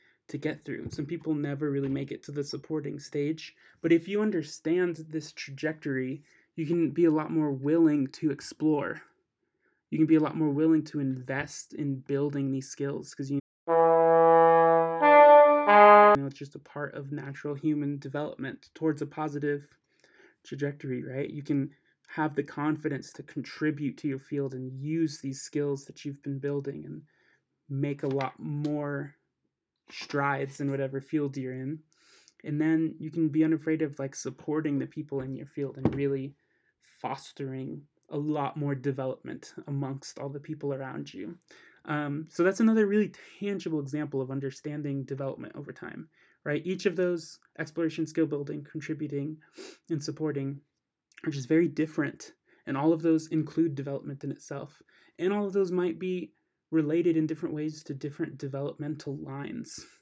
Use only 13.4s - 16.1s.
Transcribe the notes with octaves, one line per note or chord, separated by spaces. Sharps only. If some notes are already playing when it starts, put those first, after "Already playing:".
E3
D4
G#3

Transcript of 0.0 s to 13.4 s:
to get through. Some people never really make it to the supporting stage. But if you understand this trajectory, you can be a lot more willing to explore. You can be a lot more willing to invest in building these skills because you